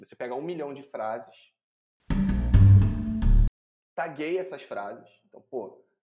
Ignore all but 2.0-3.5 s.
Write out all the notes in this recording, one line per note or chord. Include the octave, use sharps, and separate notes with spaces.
G3
A#1
G2
A3
D1